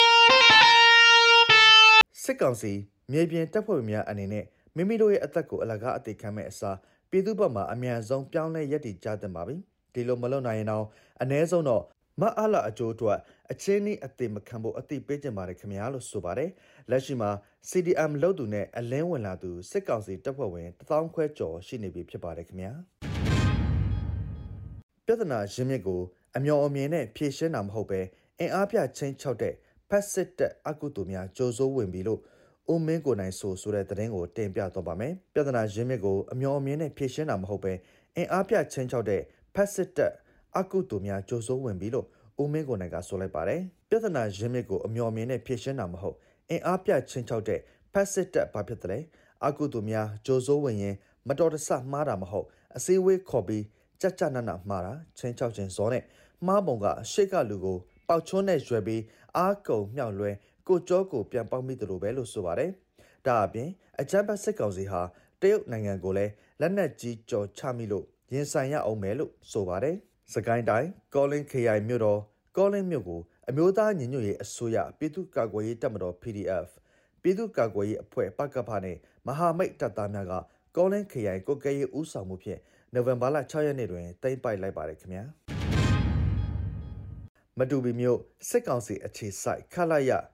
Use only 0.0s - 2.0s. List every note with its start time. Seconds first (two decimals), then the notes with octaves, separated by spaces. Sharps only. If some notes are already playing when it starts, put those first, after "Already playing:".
Already playing: A#4
0.30 C5
0.41 A#4
0.51 A4
0.61 A#4
1.50 A4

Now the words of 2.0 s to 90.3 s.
စစ်ကောင်စီမြေပြင်တပ်ဖွဲ့များအနေနဲ့မိမိတို့ရဲ့အသက်ကိုအလကားအသေးခံမဲ့အစားပြည်သူ့ဘက်မှအမြန်ဆုံးပြောင်းလဲရည်တည်ကြတင်ပါပြီဒီလိုမလုပ်နိုင်ရင်တော့ အ ਨੇ ဆုံးတော့ မအားလာအကျိုးအတွက်အချင်းဤအသေးမခံဖို့အတိပေးကြပါတယ်ခင်ဗျာလို့ဆိုပါတယ်လက်ရှိမှာ CDM လုပ်သူနဲ့အလင်းဝင်လာသူစစ်ကောင်စီတပ်ဖွဲ့ဝင်1000ခွဲကျော်ရှိနေပြီဖြစ်ပါတယ်ခင်ဗျာ ပြဿနာရင်းမြစ်ကိုအမျော်အမြင်နဲ့ဖြေရှင်းတာမဟုတ်ပဲအင်အားပြချင်းချောက်တဲ့ဖက်စစ်တက်အကုတူများကြိုးစိုးဝင်ပြီလို့ဦးမင်းကိုနိုင်ဆိုဆိုတဲ့သတင်းကိုတင်ပြတော့ပါမယ်ပြဿနာရင်းမြစ်ကိုအမျော်အမြင်နဲ့ဖြေရှင်းတာမဟုတ်ပဲအင်အားပြချင်းချောက်တဲ့ဖက်စစ်တက်အကုတူများကြိုးစိုးဝင်ပြီလို့ဦးမင်းကိုနိုင်ကဆိုလိုက်ပါတယ်ပြဿနာရင်းမြစ်ကိုအမျော်မြင်နဲ့ဖြေရှင်းတာမဟုတ်အင်အားပြချင်းချောက်တဲ့ဖက်စစ်တက်ဘာဖြစ်တယ်လဲအကုတူများကြိုးစိုးဝင်ရင်မတော်တဆမှားတာမဟုတ်အစည်းအဝေးခေါ်ပြီးကြက်ကြနနမှားတာချင်းချောက်ချင်းစောနဲ့မှားပုံကရှေ့ကလူကိုပေါက်ချွန်းနဲ့ရွယ်ပြီးအားကုံမြောက်လွဲကိုကြောကိုပြန်ပေါက်မိတယ်လို့ပဲလို့ဆိုပါတယ်ဒါအပြင်အကြမ်းဖက်စစ်ကောင်စီဟာတရုတ်နိုင်ငံကိုလည်းလက်နက်ကြီးကြော်ချမိလို့ရင်ဆိုင်ရအောင်မယ်လို့ဆိုပါတယ်။ စကိုင်းတိုင်းကောလင်း KI မြို့တော် ကောလင်းမြို့ကိုအမျိုးသားညီညွတ်ရေးအစိုးရပြည်သူ့ကာကွယ်ရေးတပ်မတော် PDF ပြည်သူ့ကာကွယ်ရေးအဖွဲ့ပကဖနဲ့မဟာမိတ်တပ်သားများက ကောလင်း KI ကိုကဲရေးဦးဆောင်မှုဖြင့် နိုဝင်ဘာလ6ရက်နေ့တွင်တိမ့်ပိုက်လိုက်ပါတယ်ခင်ဗျာ။ မတူပီမြို့စစ်ကောင်စီအခြေစိုက်ခလာရ